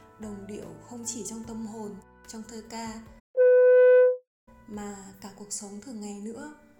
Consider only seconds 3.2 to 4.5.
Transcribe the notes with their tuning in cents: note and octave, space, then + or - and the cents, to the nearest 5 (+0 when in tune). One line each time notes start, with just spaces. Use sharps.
B4 +25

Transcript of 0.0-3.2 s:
đồng điệu không chỉ trong tâm hồn trong thơ ca